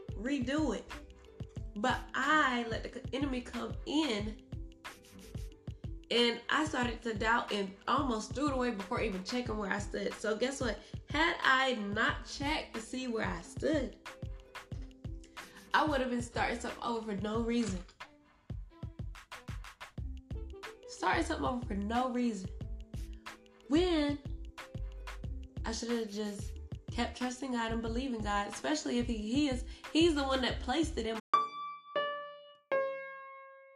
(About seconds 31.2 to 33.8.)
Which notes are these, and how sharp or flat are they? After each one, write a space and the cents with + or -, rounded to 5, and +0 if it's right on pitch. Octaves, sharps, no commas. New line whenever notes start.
D6 -20
D5 -20
C#5 -45